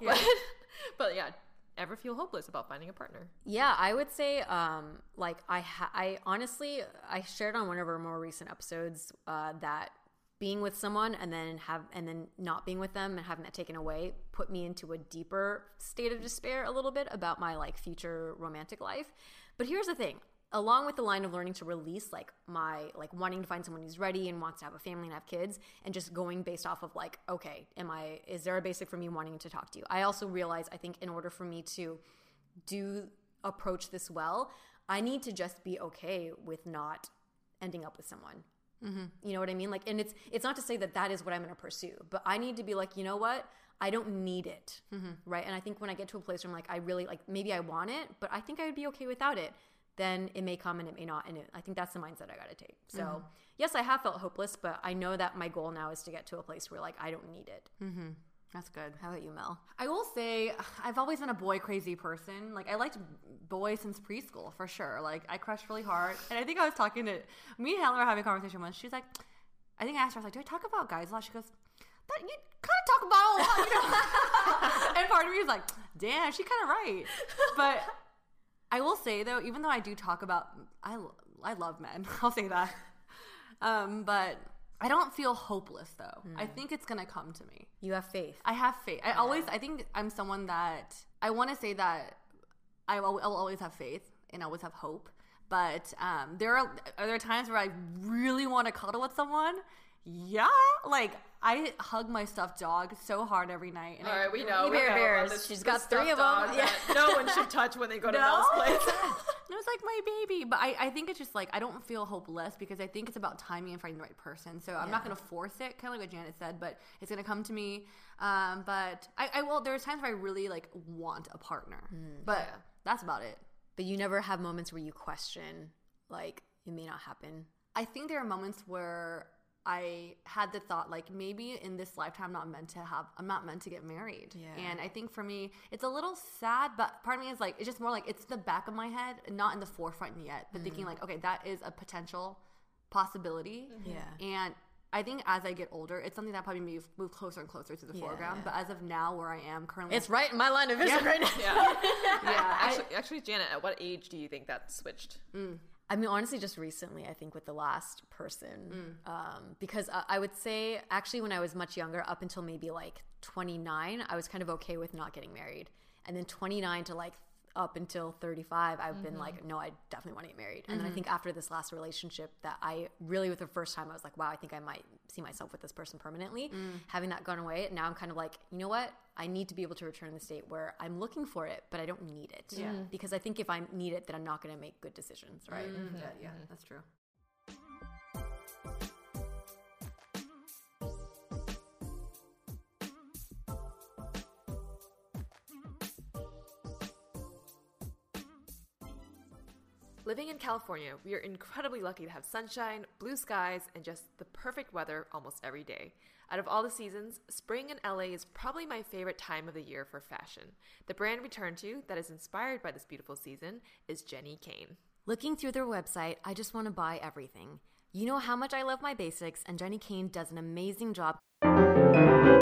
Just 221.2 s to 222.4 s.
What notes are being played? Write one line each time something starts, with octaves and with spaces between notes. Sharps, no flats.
F2 D#4 D5
F#3 G4
C#3 F3 C4 A4
D#3 F3 B4 E5 D#7
D2 C3 G4 B5
C#4 E4 G4 B4 C5